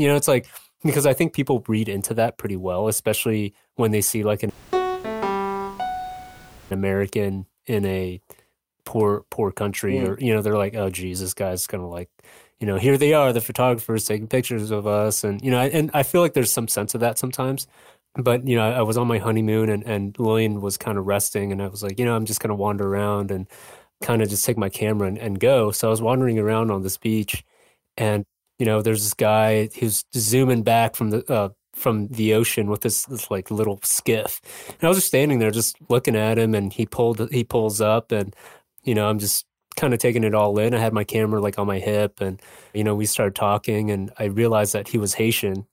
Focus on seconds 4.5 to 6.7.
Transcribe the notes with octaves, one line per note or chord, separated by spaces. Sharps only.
F#4
A3
G3
F#5